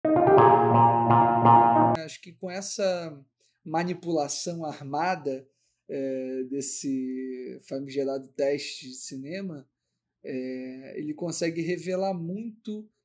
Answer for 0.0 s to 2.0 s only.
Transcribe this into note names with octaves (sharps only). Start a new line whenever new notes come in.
D#4
F4
G4
A#2 G#4
A#2
A#2 F4
A#2 F4
D#4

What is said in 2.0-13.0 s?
Acho que com essa manipulação armada é, desse famigerado teste de cinema, é, ele consegue revelar muito